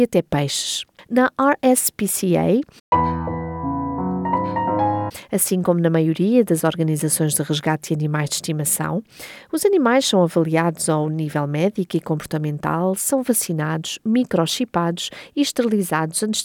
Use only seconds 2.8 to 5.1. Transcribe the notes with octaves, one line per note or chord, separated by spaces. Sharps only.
E2 B5
E2
C#3
F#3
A#5
G#2 B5
A#5
G#2
G#5